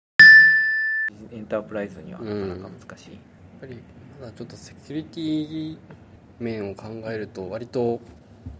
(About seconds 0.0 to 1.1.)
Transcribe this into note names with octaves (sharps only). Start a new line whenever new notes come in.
A6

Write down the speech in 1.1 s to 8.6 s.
エンタープライズにはなかなか難しい、うん、やっぱりまだちょっとセキュリティ面を考えると割と